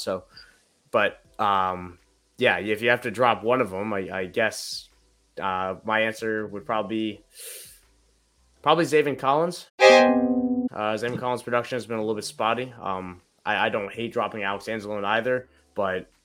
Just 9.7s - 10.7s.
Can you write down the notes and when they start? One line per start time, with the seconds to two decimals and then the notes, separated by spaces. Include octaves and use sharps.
9.80 G4 C5 D#5 G#5
9.90 B3
10.00 B3
10.09 C4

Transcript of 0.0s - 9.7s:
So, but um, yeah, if you have to drop one of them, I, I guess uh, my answer would probably be probably Zaven Collins.